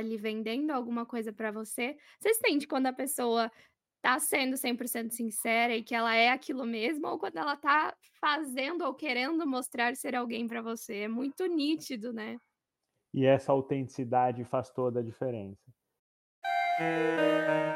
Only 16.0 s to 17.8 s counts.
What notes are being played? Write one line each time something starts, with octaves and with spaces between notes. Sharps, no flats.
F5 G5
E3
A#4
D#4 D5
D#3 A#5